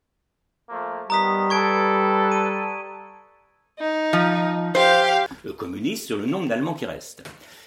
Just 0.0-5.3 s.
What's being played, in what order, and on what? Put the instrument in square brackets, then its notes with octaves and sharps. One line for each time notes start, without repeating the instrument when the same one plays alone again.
[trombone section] F3 A3 A#3
[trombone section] D#3 B3 [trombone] G3 [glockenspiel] A#5 D#6 B6
[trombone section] A4 B4 [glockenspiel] C#6 G#6 D7
[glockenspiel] D#7
[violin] D#4
[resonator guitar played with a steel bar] F3
[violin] G4 F5 [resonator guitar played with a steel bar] C5